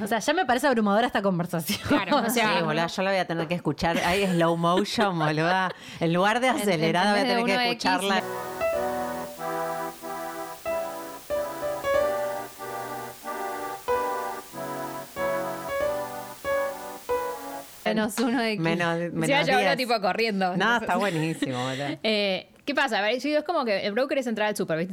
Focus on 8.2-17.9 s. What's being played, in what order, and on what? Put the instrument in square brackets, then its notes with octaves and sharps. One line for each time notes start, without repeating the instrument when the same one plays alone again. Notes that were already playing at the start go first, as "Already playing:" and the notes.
Already playing: [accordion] E2 B2 F#3 B3 F#4
[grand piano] E5
[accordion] E2 B2 F#3 B3 F#4 [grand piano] D5
[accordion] E3 B3 E4 G4
E3 B3 E4 G4
[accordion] C#3 G3 B3 E4 [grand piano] E5
[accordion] C#3 G3 B3 E4 [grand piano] D5
[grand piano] D5
C#5
[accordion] B2 A#3 D4 G4 [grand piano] D5
[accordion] B2 A#3 D4 G4
B2 A#3 D4 G4
[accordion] B2 A#3 D4 G4 [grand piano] B4
[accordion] C#3 F#3 B3 E4
[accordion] C#3 F#3 B3 E4 [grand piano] C#5
[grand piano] C#5
[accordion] B2 G3 B3 D4 [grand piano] D5
[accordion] B2 G3 B3 D4 [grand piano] C#5
[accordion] E3 A#3 C#4 [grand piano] B4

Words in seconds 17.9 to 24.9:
en menos uno X. Menos, menos Sí, yo hablo 10. tipo corriendo. No, Entonces- está buenísimo, boluda. Eh, ¿Qué pasa? A ver, es como que el broker es entrar al super, ¿viste?